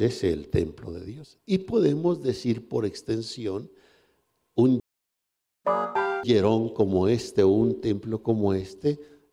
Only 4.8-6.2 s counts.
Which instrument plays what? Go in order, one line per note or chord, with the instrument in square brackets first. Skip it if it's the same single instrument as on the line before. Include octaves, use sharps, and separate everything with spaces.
[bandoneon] F#3 A#3 G#4 [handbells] D5 B5 D6
[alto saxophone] G4 [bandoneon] F5 [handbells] A5 B5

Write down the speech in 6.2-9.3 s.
yerón como este o un templo como este,